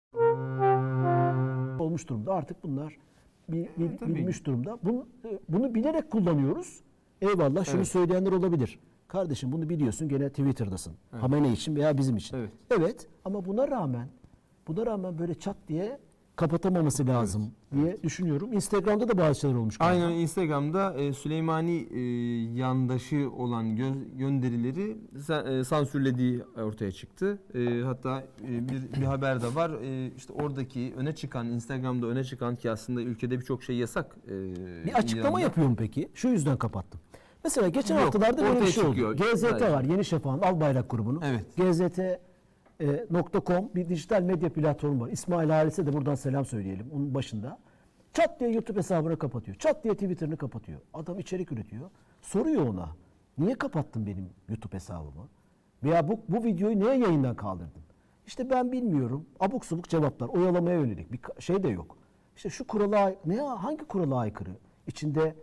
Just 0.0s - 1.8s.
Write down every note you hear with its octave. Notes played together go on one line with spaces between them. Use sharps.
C3 A#4
G4
F4